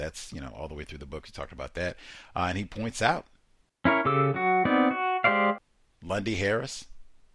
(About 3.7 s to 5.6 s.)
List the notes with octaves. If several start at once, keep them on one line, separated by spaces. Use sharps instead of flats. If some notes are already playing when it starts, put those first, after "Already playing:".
C#4 E4 A#4 C#5
C#3 G4 A4 D6 E6
F#3 F#4
B3 C4 D#4 D5
F#4
G#3 G4 C5 D5 F5